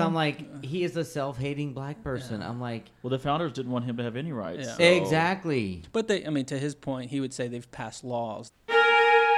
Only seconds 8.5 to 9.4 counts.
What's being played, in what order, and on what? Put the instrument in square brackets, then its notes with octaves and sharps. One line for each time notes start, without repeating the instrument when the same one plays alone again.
[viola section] A#4 [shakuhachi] G#5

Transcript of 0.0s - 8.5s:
I'm like, he is a self-hating black person. Yeah. I'm like, well, the founders didn't want him to have any rights. Yeah. so- exactly. But they, I mean, to his point, he would say they've passed laws.